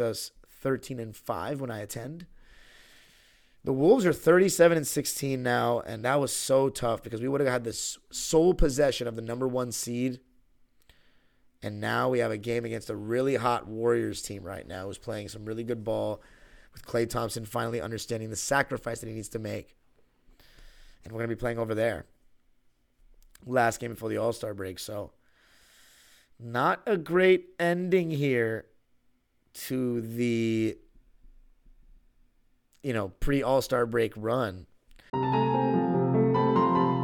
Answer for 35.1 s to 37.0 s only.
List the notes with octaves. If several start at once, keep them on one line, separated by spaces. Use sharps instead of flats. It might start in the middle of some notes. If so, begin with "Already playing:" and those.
C3 A#5
A5
A3 G#5 A#5
C4
F3
C3
A3
C4 A5 B5
F3 A#5 C6
C3 A5 B5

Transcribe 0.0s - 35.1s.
us 13 and 5 when I attend. The Wolves are 37 and 16 now, and that was so tough because we would have had this sole possession of the number one seed. And now we have a game against a really hot Warriors team right now who's playing some really good ball with Klay Thompson finally understanding the sacrifice that he needs to make. And we're going to be playing over there. Last game before the All Star break. So, not a great ending here to the, you know, pre All Star break run.